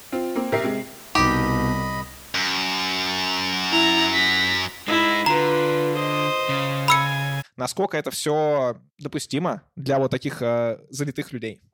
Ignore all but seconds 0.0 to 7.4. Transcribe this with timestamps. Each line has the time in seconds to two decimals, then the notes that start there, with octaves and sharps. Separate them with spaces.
0.12 C4 F4
0.36 A#3 C4
0.52 A#1 G4 A#4 E5 C7
0.64 C3 G#3
1.15 C2 B2 D#4 G4 D#5 B5
2.35 F#2
3.71 E4 A#5
4.13 A#6 B6
4.88 G#3 D#4 E4
5.26 D3 F4 B4 A#5
5.94 C5 D#5
6.49 C#3
6.88 G#5 B5 E6 C#7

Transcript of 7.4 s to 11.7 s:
Насколько это все допустимо для вот таких э, залитых людей?